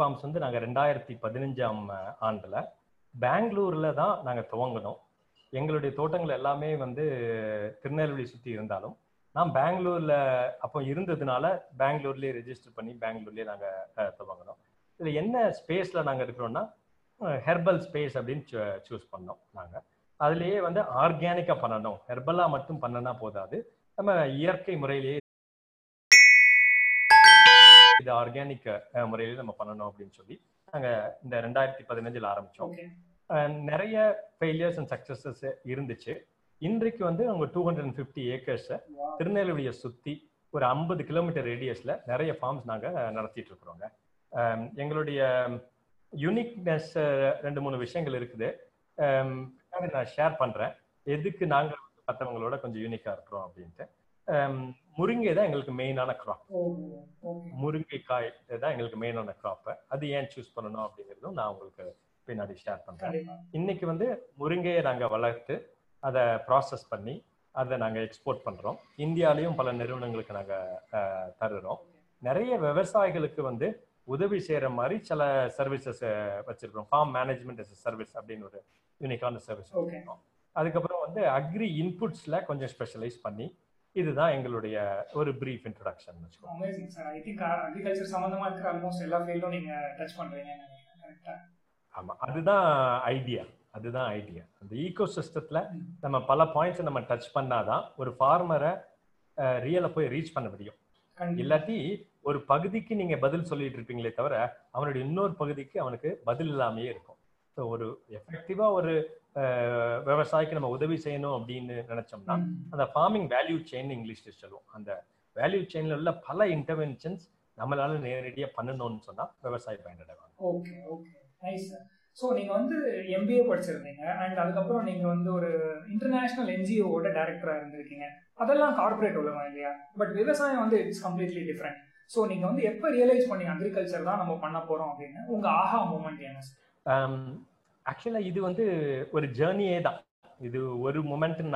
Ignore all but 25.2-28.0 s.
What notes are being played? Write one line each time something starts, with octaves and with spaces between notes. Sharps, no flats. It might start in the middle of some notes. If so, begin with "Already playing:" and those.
B6 C#7 D#7
A5 G#6
G6 B6 G7
B4